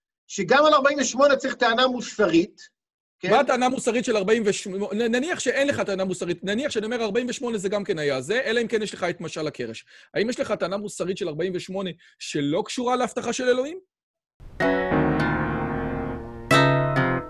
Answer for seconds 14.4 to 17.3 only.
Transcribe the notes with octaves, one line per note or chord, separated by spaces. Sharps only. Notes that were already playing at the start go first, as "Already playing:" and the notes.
F#3 C#4 B4 E5 A#6
D2 D#3 C4
A#2
C#3 D#4 F4 A4 B4 E5
C3 F3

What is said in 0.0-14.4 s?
שגם על 48 צריך טענה מוסרית, כן? מה הטענה המוסרית של 48? נניח שאין לך טענה מוסרית, נניח שאני אומר 48 זה גם כן היה זה, אלא אם כן יש לך את משל הקרש. האם יש לך טענה מוסרית של 48 שלא קשורה להבטחה של אלוהים?